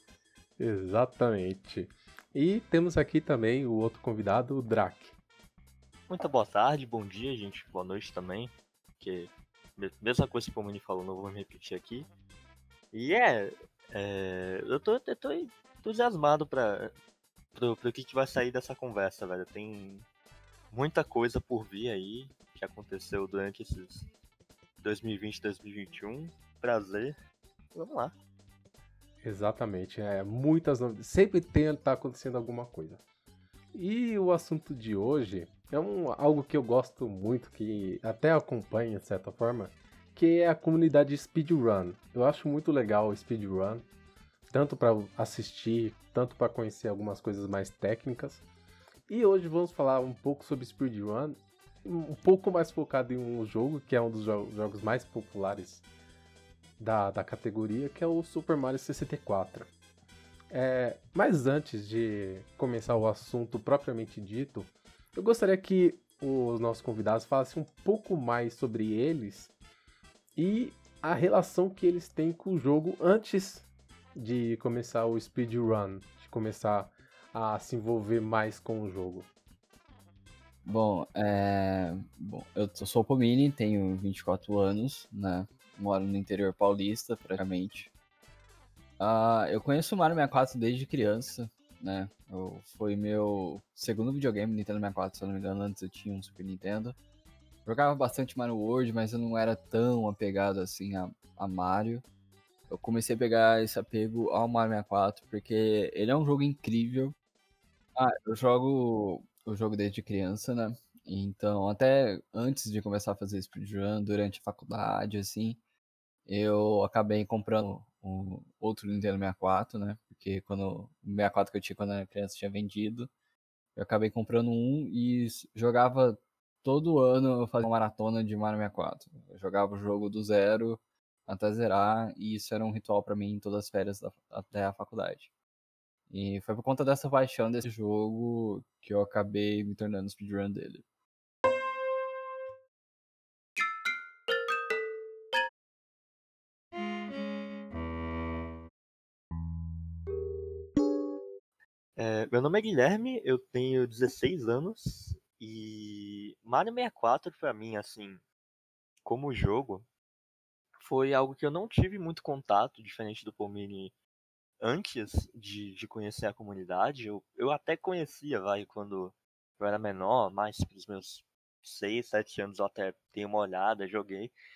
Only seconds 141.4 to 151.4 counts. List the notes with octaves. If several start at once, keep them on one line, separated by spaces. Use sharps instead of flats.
C5
E6 A6 C7 D7 D#7
F6 F#6 C7 D7
A#4 C5 F6 A6
D#6 G6 E7
A4 F#6 B6
C5 A#5 G#6 A6 D#7 F#7
G#3 F4
G#3 C#4
E2
E2
G4 G#4 A#4
D4 G4 G#4 B4 C#5